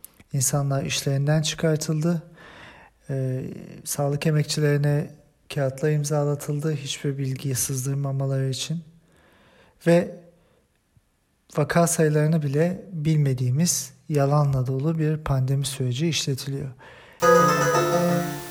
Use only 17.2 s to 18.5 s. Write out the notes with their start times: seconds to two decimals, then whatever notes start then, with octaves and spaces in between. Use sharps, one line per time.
17.22 F3 G#4 B4
17.35 D3 G#4 B4
17.48 A4 C5
17.57 D2 G#4 B4
17.74 D2 F4 A4
17.92 F3
18.09 D3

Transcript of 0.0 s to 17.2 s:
İnsanlar işlerinden çıkartıldı. Ee, sağlık emekçilerine kağıtlar imzalatıldı hiçbir bilgiyi sızdırmamaları için. Ve vaka sayılarını bile bilmediğimiz yalanla dolu bir pandemi süreci işletiliyor.